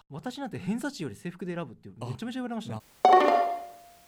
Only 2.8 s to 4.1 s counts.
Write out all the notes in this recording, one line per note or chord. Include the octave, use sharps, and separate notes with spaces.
F#5
F#4
D4
F5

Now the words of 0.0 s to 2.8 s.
私なんて偏差値より制服で選ぶっていうめちゃめちゃ言われましたね。